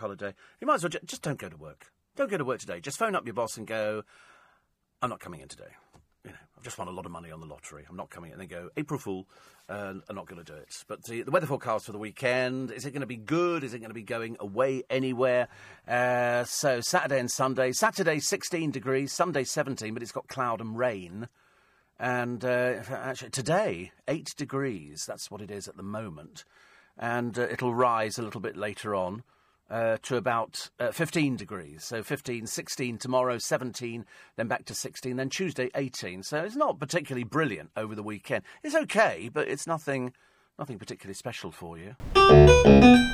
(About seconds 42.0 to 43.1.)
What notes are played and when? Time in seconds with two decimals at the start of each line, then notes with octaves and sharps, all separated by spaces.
42.16 G4
42.30 D2
42.47 B4
42.65 C#2
42.82 B3
42.94 G5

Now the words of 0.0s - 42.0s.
holiday. You might as well ju- just don't go to work. Don't go to work today. Just phone up your boss and go, I'm not coming in today. You know, I've just won a lot of money on the lottery. I'm not coming in. And they go, April Fool, uh, I'm not going to do it. But the, the, weather forecast for the weekend, is it going to be good? Is it going to be going away anywhere? Uh, so Saturday and Sunday. Saturday, 16 degrees. Sunday, 17, but it's got cloud and rain. And uh, actually, today, 8 degrees. That's what it is at the moment. And uh, it'll rise a little bit later on. Uh, to about uh, 15 degrees. So 15, 16 tomorrow, 17, then back to 16, then Tuesday 18. So it's not particularly brilliant over the weekend. It's okay, but it's nothing. Nothing particularly special for you.